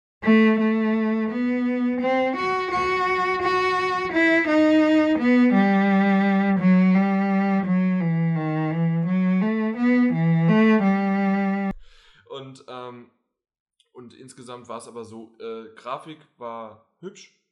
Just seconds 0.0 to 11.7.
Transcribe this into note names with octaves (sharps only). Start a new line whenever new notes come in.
A3
A3
B3
C4
F#4
F#4
F#4
E4
D#4
B3
G3
F#3
G3
F#3
E3
D#3
E3
F#3
A3
B3
E3
A3
G3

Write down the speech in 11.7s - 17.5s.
und, ähm, und insgesamt war es aber so, äh, Grafik war hübsch.